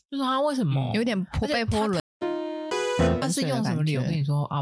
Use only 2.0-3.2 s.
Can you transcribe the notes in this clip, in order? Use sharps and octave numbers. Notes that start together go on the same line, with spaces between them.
D#4 F4
F#4 G#4 B4
E2 A#2 A3 B3 C4 E5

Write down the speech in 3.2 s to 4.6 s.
他是用什么理由跟你说啊？